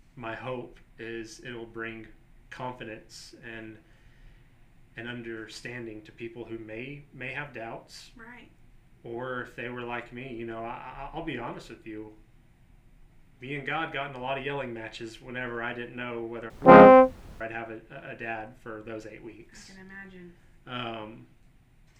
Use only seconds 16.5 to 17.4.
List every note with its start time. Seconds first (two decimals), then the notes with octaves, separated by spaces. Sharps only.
16.65 C#2 C#3 F3 G#3 C4